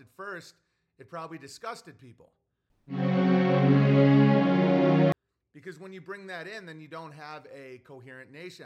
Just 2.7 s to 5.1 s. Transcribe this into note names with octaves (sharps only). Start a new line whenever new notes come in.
C#3 F#3 C4 F#4
C#3 G#3 C#4 G#4
D#3 F#3 C#4 F4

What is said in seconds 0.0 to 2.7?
At first, it probably disgusted people.